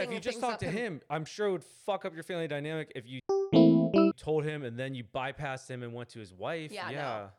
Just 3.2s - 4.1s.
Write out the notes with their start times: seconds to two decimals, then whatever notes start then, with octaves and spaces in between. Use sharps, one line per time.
3.29 G4
3.53 E3 A3 A#3 C4 E4
3.94 G3 E4 E6